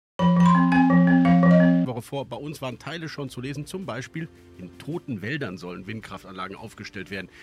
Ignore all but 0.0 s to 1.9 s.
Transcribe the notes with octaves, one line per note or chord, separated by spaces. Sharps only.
F3 B5
F3 B5
C6
C4
C4 G#5
F3
C4
F3 F5
F3
D#5
C4